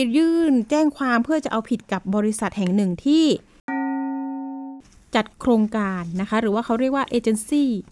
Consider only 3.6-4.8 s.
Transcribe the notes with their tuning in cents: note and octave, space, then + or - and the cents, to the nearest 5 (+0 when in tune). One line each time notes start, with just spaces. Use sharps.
C#4 -35 A5 +45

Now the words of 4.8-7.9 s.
จัดโครงการนะคะ หรือว่าเขาเรียกว่าเอเจนซี่